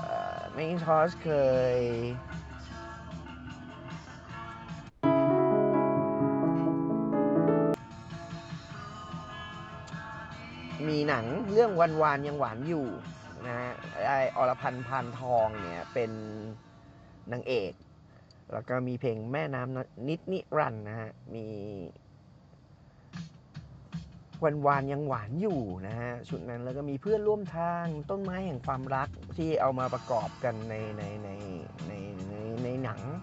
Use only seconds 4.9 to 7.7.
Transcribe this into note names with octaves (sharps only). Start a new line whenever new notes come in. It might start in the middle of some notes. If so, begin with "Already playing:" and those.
C#3 E4
C#3 F#4
E4
G#3
C#4 E4
C#3
C#3
E3
E3
A3
D4 G#4
E3
A4